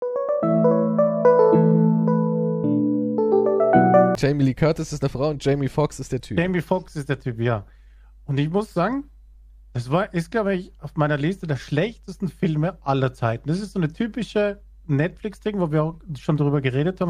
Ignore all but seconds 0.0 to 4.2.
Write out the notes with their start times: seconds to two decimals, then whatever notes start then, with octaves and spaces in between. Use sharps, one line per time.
0.02 B4
0.16 C#5
0.29 D5
0.43 E3 A3 E4 E5
0.64 B4
0.71 C#5
0.98 D5
1.25 B4
1.39 A4
1.52 E3 A3 E4
2.08 B4
2.63 B2 A3 D4
3.18 A4
3.32 G4
3.46 D5
3.60 E5
3.73 B2 F#3 B3 E4 F#5
3.94 D5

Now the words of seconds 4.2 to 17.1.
Jamie Lee Curtis ist eine Frau und Jamie Foxx ist der Typ. Jamie Foxx ist der Typ, ja. Und ich muss sagen, das war, ist, glaube ich, auf meiner Liste der schlechtesten Filme aller Zeiten. Das ist so eine typische Netflix-Ding, wo wir auch schon darüber geredet haben.